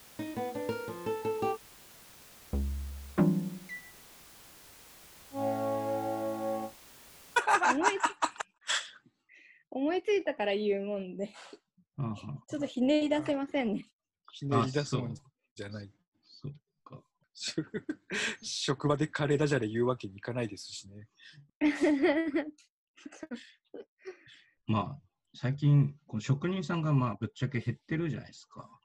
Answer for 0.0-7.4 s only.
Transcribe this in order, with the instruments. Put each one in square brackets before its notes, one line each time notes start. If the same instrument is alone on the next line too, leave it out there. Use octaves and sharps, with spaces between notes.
[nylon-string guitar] D#4
B3
D4
A#4
F3
A4
A4
G4
[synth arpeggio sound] C#2
E3 F#3 G3 C4 D4 F4
B6
[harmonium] A2 C#4